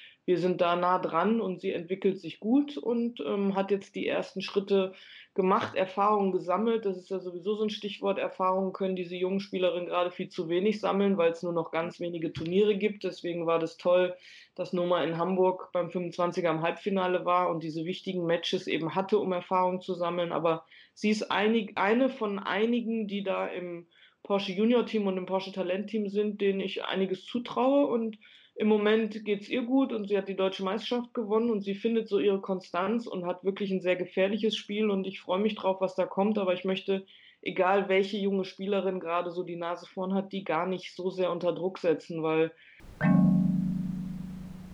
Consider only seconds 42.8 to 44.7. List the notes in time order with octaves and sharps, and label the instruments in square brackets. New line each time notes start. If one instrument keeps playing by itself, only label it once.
[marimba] D#3 E3 F#3 G#3 A#3 C#4